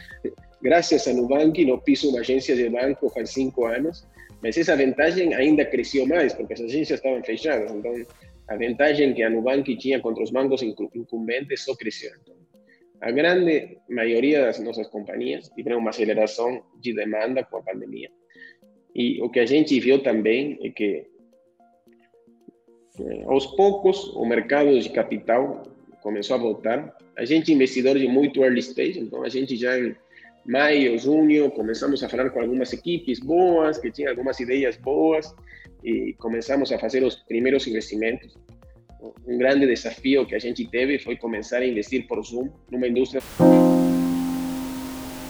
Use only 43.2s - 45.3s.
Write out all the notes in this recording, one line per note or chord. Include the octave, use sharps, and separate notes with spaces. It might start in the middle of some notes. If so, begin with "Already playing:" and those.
F3 C4 D#4